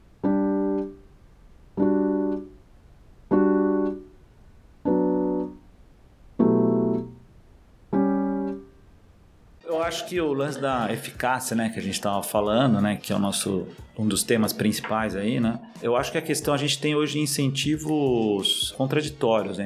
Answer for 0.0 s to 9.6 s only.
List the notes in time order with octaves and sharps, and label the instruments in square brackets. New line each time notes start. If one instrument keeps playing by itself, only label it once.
[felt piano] G3 D4 G4
G3 D4 F#4
G3 D4 F#4
F#3 B3 D4
B2 F#3 A3 E4 G4
G3 C#4 G4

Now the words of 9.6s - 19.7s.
Eu acho que o lance da eficácia, né, que a gente estava falando, né, que é o nosso um dos temas principais aí, né? Eu acho que a questão a gente tem hoje incentivos contraditórios, né?